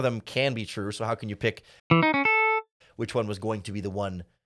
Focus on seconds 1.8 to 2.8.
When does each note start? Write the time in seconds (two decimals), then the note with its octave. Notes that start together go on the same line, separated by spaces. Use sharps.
1.91 E3
2.03 D#4
2.14 C#4
2.25 A4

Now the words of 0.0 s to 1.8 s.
of them can be true. So how can you pick